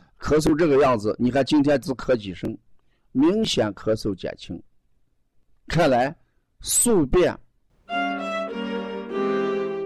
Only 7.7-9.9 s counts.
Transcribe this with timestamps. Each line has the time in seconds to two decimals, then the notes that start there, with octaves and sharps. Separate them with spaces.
7.90 G3 C#4 F5
8.20 E5
8.50 G3 A#3 C#4 A#4
9.10 E3 G#3 C4 G4